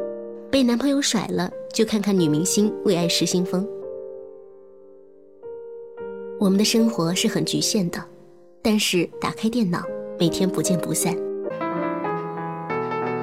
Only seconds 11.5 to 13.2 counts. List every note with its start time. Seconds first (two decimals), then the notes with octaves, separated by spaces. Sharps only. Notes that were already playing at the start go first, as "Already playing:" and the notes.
Already playing: A1 C5
11.61 E4
11.72 F3 D4
11.82 E4
12.04 E3 G#4
12.37 E3
12.70 B2 A4
12.91 A4
13.02 B2 A4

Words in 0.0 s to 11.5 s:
被男朋友甩了就看看女明星为爱失心疯。我们的生活是很局限的，但是打开电脑，每天不见不散，